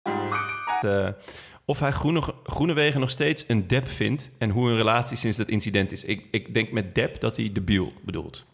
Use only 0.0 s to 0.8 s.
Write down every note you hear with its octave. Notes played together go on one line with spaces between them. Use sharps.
G#2 F3 G3 G4
D6 D#6 F#6 G6 C#7 D7
D7
F#5 G#5 A#5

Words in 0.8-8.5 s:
eh, of hij Groene, Groenewegen nog steeds een dep vindt... en hoe hun relatie sinds dat incident is. Ik, ik denk met dep dat hij de biel bedoelt.